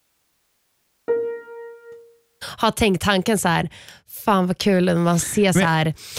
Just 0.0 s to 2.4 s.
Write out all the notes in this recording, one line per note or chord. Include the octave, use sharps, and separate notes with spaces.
A#4